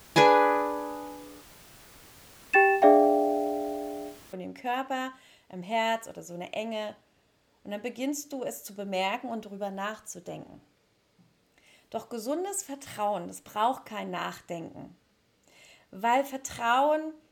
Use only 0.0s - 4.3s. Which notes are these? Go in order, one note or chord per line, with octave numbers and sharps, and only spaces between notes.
D4 G#4 B4 G#5
G4 G5 A6 E7
D4 G#4 D5 E5 F5 G5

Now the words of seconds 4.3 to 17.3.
in dem Körper, im Herz oder so eine Enge. Und dann beginnst du es zu bemerken und darüber nachzudenken. Doch gesundes Vertrauen, das braucht kein Nachdenken. Weil Vertrauen,